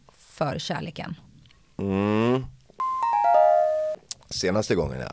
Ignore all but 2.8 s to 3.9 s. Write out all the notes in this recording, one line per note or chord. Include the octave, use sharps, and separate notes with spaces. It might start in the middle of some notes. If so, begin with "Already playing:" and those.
Already playing: C6
A#5
G#5
F5
D#5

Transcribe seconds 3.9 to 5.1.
Senaste gången ja.